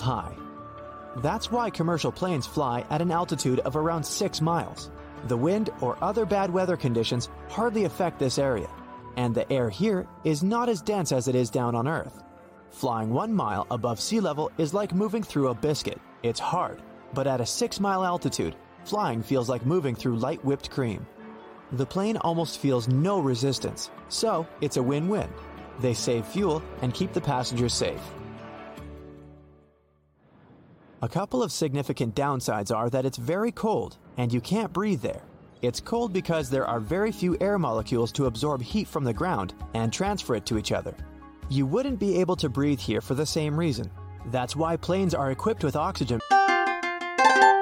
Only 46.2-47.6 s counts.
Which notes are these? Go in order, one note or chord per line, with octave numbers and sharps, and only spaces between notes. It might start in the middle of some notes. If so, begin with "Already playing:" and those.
Already playing: D5
G4 G5
F4
F4
F4
F4
C5 G5
A5
G5
G4
A5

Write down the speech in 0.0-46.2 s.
high. That's why commercial planes fly at an altitude of around 6 miles. The wind or other bad weather conditions hardly affect this area, and the air here is not as dense as it is down on Earth. Flying one mile above sea level is like moving through a biscuit. It's hard, but at a 6 mile altitude, flying feels like moving through light whipped cream. The plane almost feels no resistance, so it's a win win. They save fuel and keep the passengers safe. A couple of significant downsides are that it's very cold and you can't breathe there. It's cold because there are very few air molecules to absorb heat from the ground and transfer it to each other. You wouldn't be able to breathe here for the same reason. That's why planes are equipped with oxygen